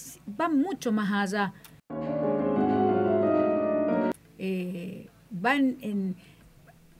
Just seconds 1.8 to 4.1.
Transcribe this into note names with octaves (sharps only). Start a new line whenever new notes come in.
D#2 C#4 C#5
D4 D5
G#3 C#4 C#5
C4 C5
G#2 F#4 F#5
F#4 F#5
F#3 F4 F5
E4 E5
A3 D#4 D#5
D4
F#3 A#3 A#4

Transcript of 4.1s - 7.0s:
Eh, va en,